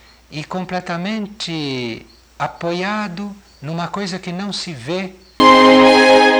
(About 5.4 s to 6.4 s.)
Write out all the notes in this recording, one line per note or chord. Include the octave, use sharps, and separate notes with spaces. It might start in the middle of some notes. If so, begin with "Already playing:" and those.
Already playing: C4 D#4 G#4 C6
G#5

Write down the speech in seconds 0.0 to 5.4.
e completamente apoiado numa coisa que não se vê,